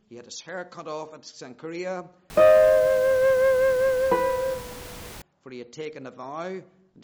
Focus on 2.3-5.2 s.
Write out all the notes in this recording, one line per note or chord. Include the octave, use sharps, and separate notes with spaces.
C5 D#5
B4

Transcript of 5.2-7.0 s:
for he had taken a vow, and